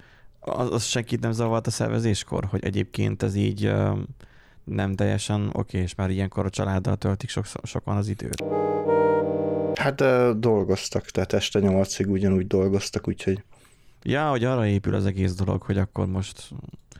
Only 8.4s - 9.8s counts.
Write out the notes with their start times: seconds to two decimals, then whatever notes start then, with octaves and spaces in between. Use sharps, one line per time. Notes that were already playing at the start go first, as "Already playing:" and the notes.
Already playing: G2 D#3
8.51 G#4
8.87 A#4